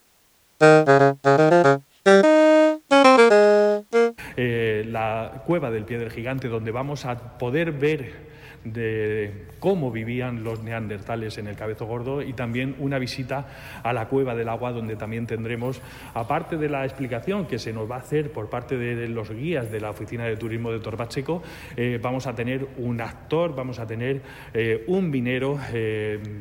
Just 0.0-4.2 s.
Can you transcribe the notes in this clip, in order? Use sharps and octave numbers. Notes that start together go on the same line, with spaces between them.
D#3
C#3
C#3
C#3
D#3
F3
C#3
G3
D#4
C#4
C4
A#3
G#3
A#3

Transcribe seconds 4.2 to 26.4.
eh, la cueva del pie del gigante, donde vamos a poder ver de cómo vivían los neandertales en el Cabezo Gordo y también una visita a la Cueva del Agua donde también tendremos, aparte de la explicación que se nos va a hacer por parte de los guías de la Oficina de Turismo de Torbacheco, eh, vamos a tener un actor, vamos a tener eh, un minero eh,